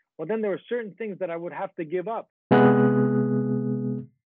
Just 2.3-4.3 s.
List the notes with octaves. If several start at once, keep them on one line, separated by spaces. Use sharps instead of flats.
C3 G#3 B3 G#4 D#6 F#6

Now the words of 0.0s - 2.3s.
well, then there were certain things that I would have to give up.